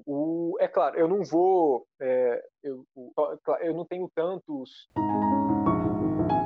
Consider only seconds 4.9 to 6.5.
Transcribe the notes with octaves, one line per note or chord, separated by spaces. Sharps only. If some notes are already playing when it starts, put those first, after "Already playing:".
G#2 A#5
G#3 G#5
A#5
C#4
G#2
A#1 C#6
G#2
D#3
A#1
G#5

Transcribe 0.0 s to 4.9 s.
O, é claro, eu não vou é, eu, eu não tenho tantos.